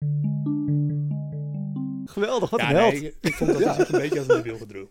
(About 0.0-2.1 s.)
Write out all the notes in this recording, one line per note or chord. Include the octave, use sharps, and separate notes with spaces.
D3
G#3
D4
D3
D3
G#3
D3
G3
C4